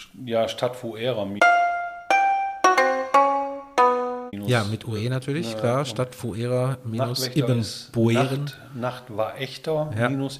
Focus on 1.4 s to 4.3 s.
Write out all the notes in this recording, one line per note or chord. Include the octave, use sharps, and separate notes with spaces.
F5
G5
F#4
C4
C#4
B3